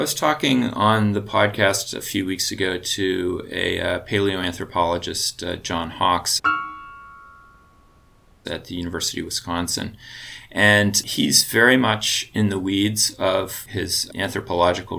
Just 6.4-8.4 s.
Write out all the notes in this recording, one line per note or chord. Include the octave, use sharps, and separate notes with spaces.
C#6 E6 F6